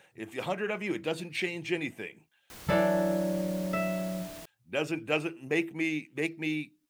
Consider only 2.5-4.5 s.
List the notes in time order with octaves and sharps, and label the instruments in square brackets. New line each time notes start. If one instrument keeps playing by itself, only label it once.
[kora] E3 D4 A4 [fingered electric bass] F#3
[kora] E5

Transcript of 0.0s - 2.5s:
If a hundred of you, it doesn't change anything